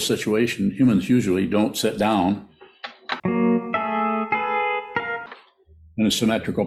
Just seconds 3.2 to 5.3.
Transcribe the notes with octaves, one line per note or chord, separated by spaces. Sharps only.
F#3 A#3
A3 G#4 A4 E5
G#4 A4 B4
A#4 F5